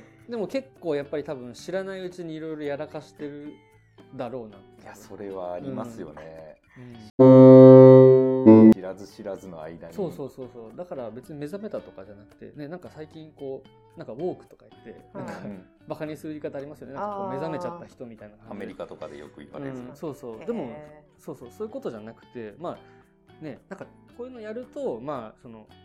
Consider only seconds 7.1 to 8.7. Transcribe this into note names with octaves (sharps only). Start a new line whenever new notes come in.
C3
A2